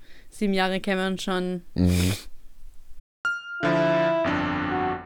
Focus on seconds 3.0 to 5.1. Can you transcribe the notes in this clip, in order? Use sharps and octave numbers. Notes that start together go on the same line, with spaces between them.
F6
D3 F3 E4
G1 F2 D4
F#4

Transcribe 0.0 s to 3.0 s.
Sieben Jahre kennen wir uns schon. Mhm.